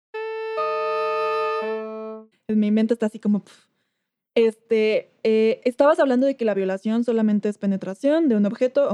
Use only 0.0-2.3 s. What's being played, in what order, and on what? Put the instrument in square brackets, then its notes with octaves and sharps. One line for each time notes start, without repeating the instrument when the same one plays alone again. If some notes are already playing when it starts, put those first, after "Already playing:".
[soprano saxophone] A4
[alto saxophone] D#5
A3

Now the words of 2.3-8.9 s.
En mi mente está así como... Este, eh, estabas hablando de que la violación solamente es penetración de un objeto o